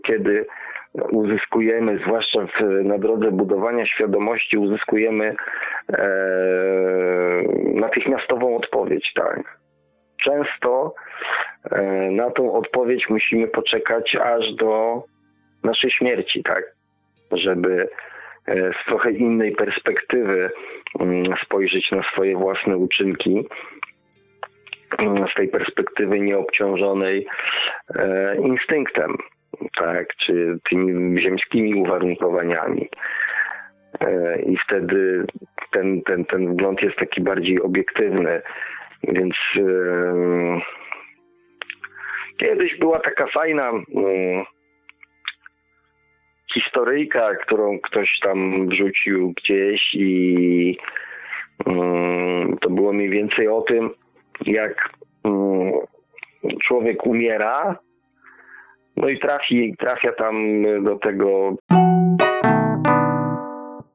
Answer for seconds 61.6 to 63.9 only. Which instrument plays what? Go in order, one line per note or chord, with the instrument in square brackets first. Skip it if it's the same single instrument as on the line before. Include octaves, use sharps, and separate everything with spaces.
[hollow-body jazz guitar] F3 F#4 F#5
[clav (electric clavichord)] F#4 [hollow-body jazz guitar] G#4 D#5 B5
[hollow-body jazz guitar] B2 D#3 [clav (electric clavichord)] A3
[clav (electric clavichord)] B3 D4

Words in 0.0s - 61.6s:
kiedy uzyskujemy, zwłaszcza w, na drodze budowania świadomości, uzyskujemy e, natychmiastową odpowiedź, tak. Często e, na tą odpowiedź musimy poczekać aż do naszej śmierci, tak, żeby e, z trochę innej perspektywy mm, spojrzeć na swoje własne uczynki, mm, z tej perspektywy nieobciążonej e, instynktem, tak, czy tymi ziemskimi uwarunkowaniami. E, I wtedy ten, ten, ten wgląd jest taki bardziej obiektywny. Więc kiedyś była taka fajna historyjka, którą ktoś tam wrzucił gdzieś i to było mniej więcej o tym, jak człowiek umiera, no i trafi, trafia tam do tego,